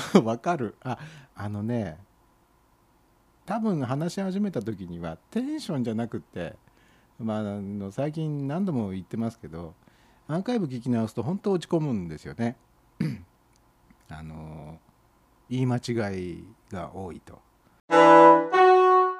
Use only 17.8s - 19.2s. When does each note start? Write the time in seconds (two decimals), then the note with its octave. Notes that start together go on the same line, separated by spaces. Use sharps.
17.92 E3 D4 B4
18.53 F#4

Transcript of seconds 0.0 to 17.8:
分かるああのね多分話し始めた時にはテンションじゃなくってまあ、あの最近何度も言ってますけどアーカイブ聞き直すと本当落ち込むんですよね。あの言い間違いが多いと。